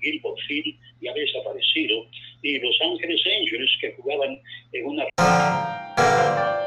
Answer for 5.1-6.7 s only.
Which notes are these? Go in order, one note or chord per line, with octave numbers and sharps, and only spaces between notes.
D3 F3 C4 A#5
G5
F5 A#5
G2 D3 A#3 D5 G5
C5 F5
D5 G5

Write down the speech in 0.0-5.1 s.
Gilbert Field y había desaparecido, y los Ángeles Angels que jugaban en una